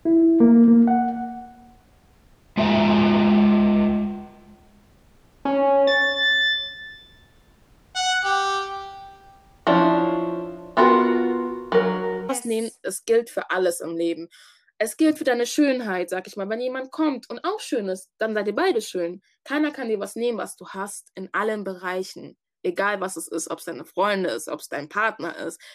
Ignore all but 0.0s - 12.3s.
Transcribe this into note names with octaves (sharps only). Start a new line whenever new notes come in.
E4
A#3
A#3
F#5
G#3 F4 E5 F5 G5 A#5
C#4
A6
F#5
G4
F3 C#4 D4 E4
B3 F4 F#4 A4 A#4
F#3 A#4